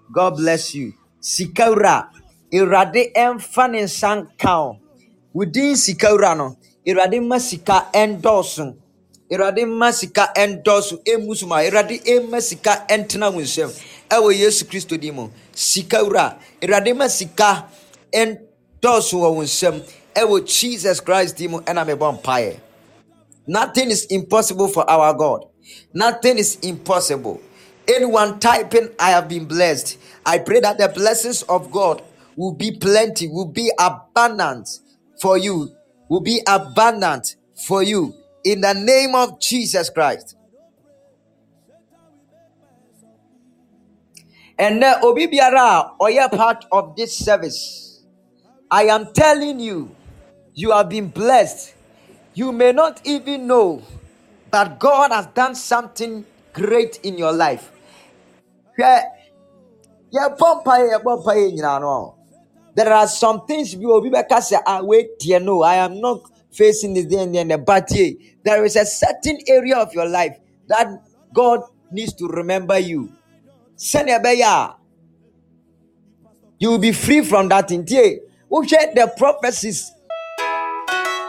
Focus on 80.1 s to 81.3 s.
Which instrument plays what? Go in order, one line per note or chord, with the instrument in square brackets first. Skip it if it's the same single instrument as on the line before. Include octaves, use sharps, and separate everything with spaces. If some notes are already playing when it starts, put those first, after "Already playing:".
Already playing: [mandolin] E5
B3 E4 G#4
C#4 F#4 F#5
E5